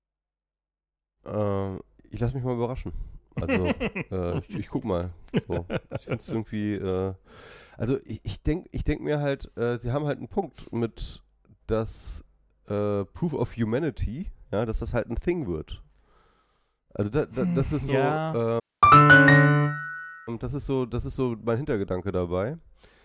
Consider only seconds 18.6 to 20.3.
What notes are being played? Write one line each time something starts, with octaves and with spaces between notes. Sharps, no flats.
D6
D3 E6
C#4 F#6
D3 A#6